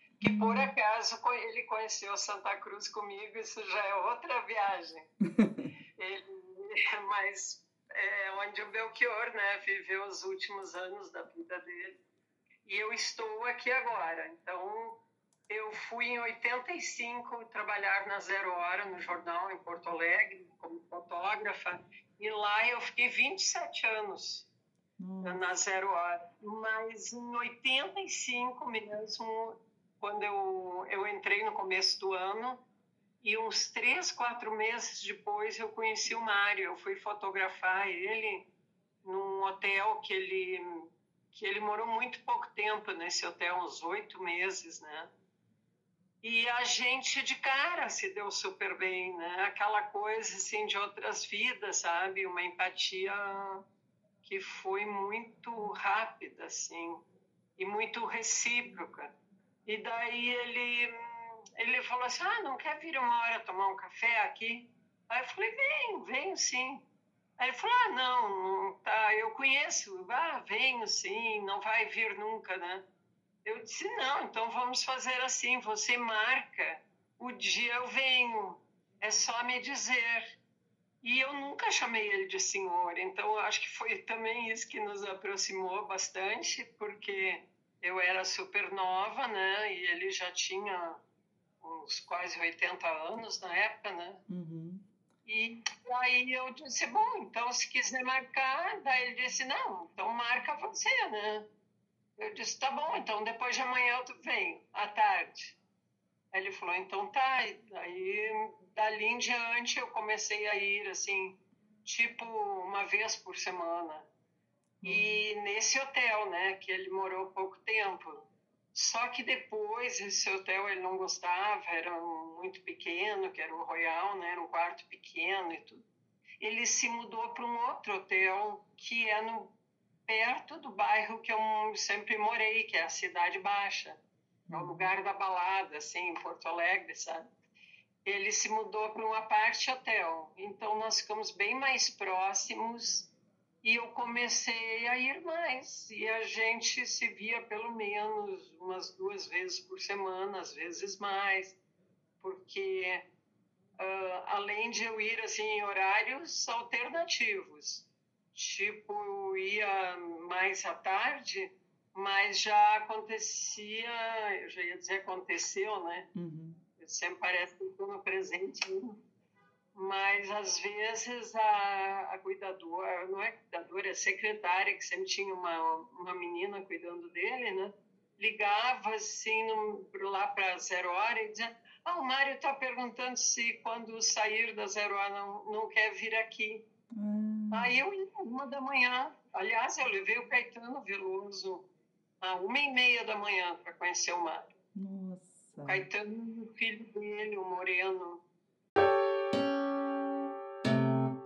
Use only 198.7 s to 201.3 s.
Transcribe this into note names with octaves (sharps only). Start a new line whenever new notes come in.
G4 A4 C#5
C#4
C3 A3